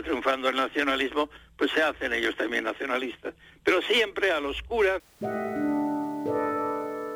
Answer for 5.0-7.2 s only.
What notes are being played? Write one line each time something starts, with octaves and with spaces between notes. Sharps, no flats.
A3 G4 D#5 E5 F#5
D4
A4 B4 D5 D#5